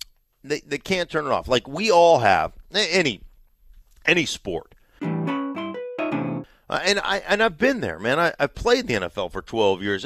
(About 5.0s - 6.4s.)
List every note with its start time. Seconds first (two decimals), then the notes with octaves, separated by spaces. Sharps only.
5.01 A2 E3 G3 D4
5.27 C#4 B4 C#5 A5 B5
5.55 G2 E4 C6
5.74 B4
5.98 D#4 F4 C#5 D#5 E5
6.11 E2 A2 C3 C#4 D4 G#5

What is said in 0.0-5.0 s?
they, they can't turn it off. Like we all have any any sport.